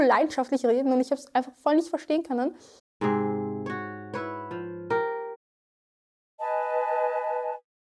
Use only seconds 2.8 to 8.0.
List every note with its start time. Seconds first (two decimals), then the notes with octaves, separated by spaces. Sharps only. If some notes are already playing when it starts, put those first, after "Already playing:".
3.01 G#2 C3 C4 G#4
3.66 F#4 C#5
4.14 E4 B4 C#5
4.51 F3
4.90 G4 A#4
6.40 B4 D#5 G#5 A5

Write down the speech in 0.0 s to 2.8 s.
leidenschaftlich reden und ich habe es einfach voll nicht verstehen können.